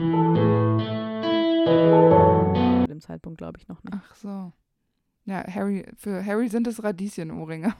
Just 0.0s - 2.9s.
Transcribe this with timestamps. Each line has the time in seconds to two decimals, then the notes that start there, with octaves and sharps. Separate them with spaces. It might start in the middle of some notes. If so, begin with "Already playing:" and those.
Already playing: E3
0.13 A4
0.35 A2 G#4 B4
0.79 A3
1.23 E4
1.66 E3 B4 D#5
1.84 G#4
1.92 A4
2.02 B4
2.11 F#2 A4 C#5
2.55 B3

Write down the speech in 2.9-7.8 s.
dem Zeitpunkt, glaube ich, noch nicht. Ach so. Ja, Harry, für Harry sind es Radieschenohrringe.